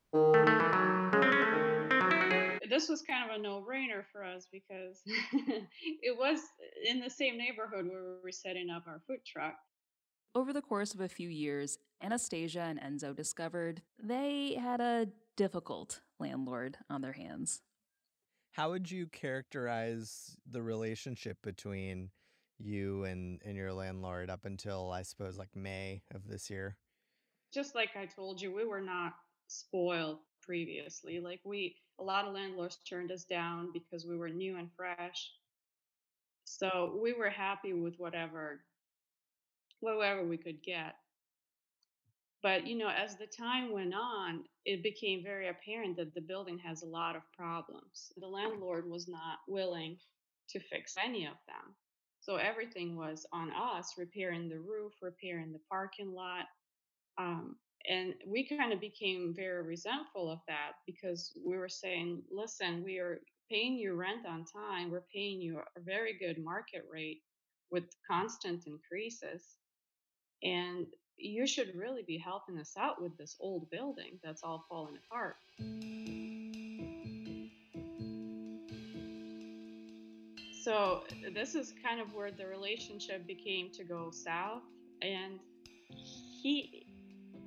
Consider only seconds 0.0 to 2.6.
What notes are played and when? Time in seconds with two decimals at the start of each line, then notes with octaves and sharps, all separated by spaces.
0.13 D#3
0.34 A3
0.47 A3
0.60 E3
0.73 F#3
1.12 C#3 G#3
1.22 C4
1.32 C#4
1.42 A3
1.52 D#3
1.91 C4
2.01 F#3
2.11 E4
2.21 F#4
2.30 F#3 G#4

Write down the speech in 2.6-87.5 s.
This was kind of a no brainer for us because it was in the same neighborhood where we were setting up our food truck. Over the course of a few years, Anastasia and Enzo discovered they had a difficult landlord on their hands. How would you characterize the relationship between you and, and your landlord up until, I suppose, like May of this year? Just like I told you, we were not spoiled previously. Like we, a lot of landlords turned us down because we were new and fresh. So we were happy with whatever, whatever we could get. But you know, as the time went on, it became very apparent that the building has a lot of problems. The landlord was not willing to fix any of them. So everything was on us repairing the roof, repairing the parking lot, um, and we kind of became very resentful of that because we were saying, listen, we are paying you rent on time, we're paying you a very good market rate with constant increases. And you should really be helping us out with this old building that's all falling apart. So, this is kind of where the relationship became to go south. And he